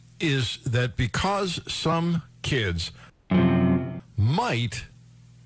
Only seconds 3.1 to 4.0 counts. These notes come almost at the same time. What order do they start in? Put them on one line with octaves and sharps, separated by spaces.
F#2 F3 C3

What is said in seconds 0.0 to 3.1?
is that because some kids